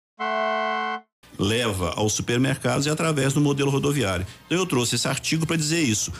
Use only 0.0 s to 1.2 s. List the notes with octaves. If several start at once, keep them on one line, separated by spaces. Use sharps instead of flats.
A3 E5 F#5 C6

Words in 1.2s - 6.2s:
leva aos supermercados é através do modelo rodoviário. Então eu trouxe esse artigo para dizer isso.